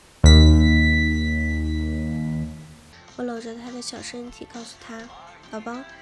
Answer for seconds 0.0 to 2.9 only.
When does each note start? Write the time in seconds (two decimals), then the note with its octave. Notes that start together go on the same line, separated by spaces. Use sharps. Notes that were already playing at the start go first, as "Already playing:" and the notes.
0.24 D#2 B6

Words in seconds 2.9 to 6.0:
我搂着她的小身体，告诉她：“宝宝，